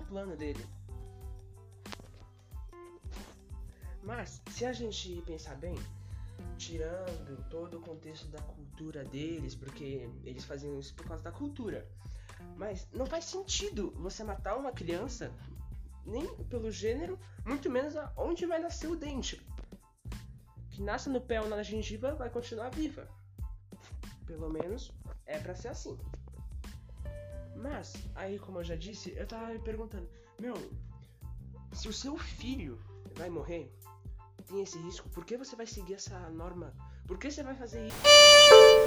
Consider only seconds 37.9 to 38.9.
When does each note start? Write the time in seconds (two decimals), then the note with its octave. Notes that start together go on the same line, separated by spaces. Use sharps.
38.06 D5
38.51 A4 C5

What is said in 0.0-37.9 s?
plano dele. Mas, se a gente pensar bem, tirando todo o contexto da cultura deles, porque eles faziam isso por causa da cultura. Mas não faz sentido você matar uma criança nem pelo gênero, muito menos onde vai nascer o dente. Que nasce no pé ou na gengiva vai continuar viva. Pelo menos é para ser assim. Mas, aí como eu já disse, eu tava me perguntando, meu, se o seu filho vai morrer, tem esse risco, por que você vai seguir essa norma? Por que você vai fazer